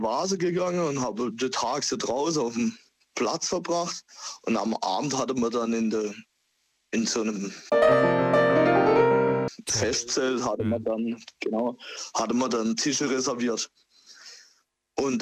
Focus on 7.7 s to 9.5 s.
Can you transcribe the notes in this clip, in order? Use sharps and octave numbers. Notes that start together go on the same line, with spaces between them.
A#3 D5
D#5
C3 D5
F3
C3
A#3 D5
C3
D#4
A#3 F4
G4
C3
A4
C3 A#4
G3
C3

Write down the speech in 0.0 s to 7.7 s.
Vase gegangen und haben den Tag so draußen auf dem Platz verbracht. Und am Abend hatte man dann in der in so einem